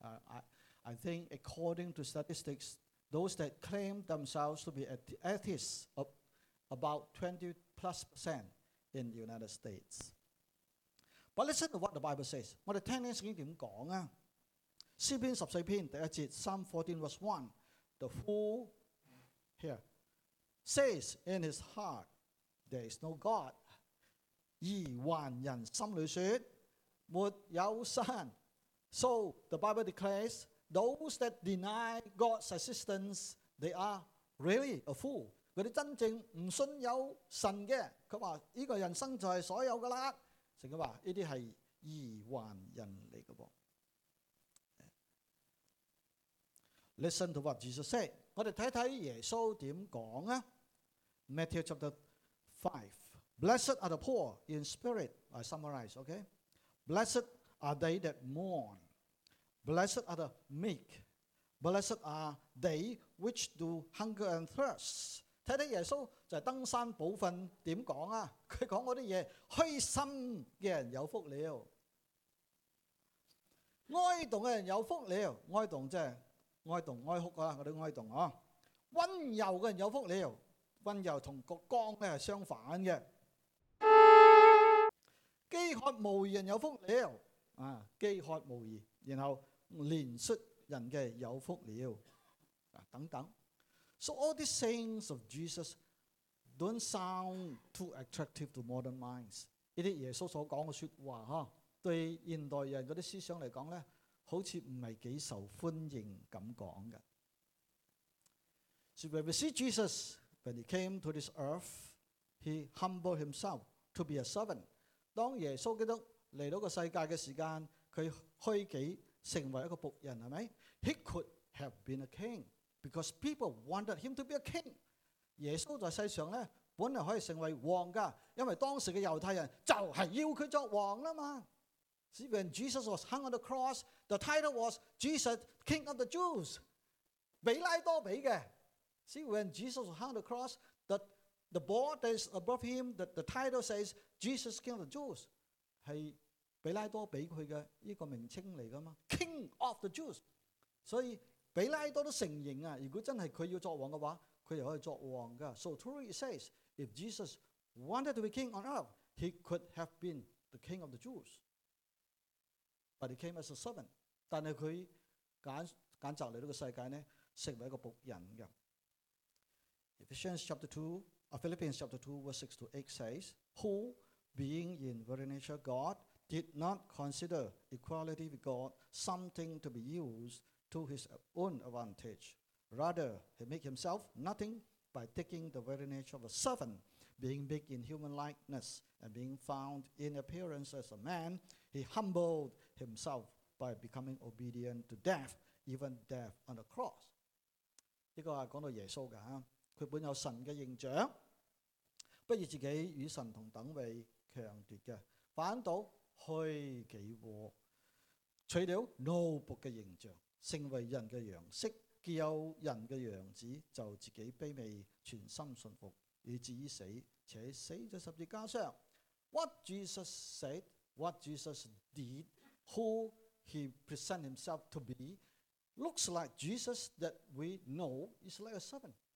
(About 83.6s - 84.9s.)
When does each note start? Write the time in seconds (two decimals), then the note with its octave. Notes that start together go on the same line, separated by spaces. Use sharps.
83.85 G#4 A4